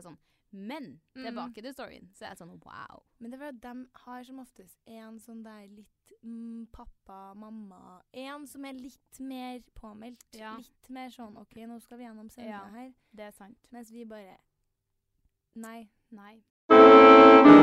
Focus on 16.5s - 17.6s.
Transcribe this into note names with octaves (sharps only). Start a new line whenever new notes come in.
A#3 C4 C#4 E4 A4
D#3 E3 G#3 D4